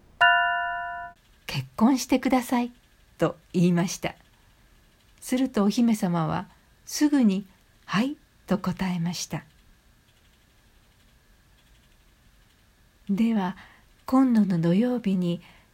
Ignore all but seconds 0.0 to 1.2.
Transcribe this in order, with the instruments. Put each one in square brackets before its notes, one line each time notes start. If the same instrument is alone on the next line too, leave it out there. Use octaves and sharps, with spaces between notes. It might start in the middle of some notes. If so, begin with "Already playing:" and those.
[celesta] F5 B5 F6 F#6 A6 F7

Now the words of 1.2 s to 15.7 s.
「結婚してください」と言いました。するとお姫様はすぐに「はい」と答えましたでは今度の土曜日に